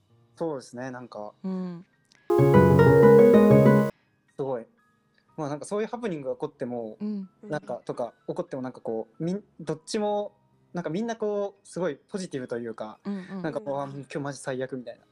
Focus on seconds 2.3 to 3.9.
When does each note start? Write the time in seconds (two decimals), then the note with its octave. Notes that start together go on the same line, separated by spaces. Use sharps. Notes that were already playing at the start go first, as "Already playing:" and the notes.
Already playing: F4 G#4
2.38 C#3 C#5
2.54 F#2 B4
2.70 C#3
2.79 A#4
2.86 C#3
3.03 G#3 B4
3.18 B3 C#5
3.33 G#3 D#5
3.50 C#3 C#5
3.65 G#3 B4